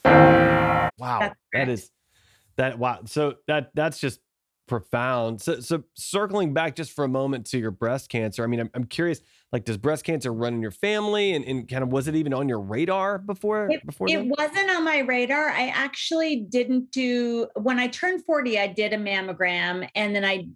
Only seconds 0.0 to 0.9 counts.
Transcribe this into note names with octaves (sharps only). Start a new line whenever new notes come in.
A1 D#2 C4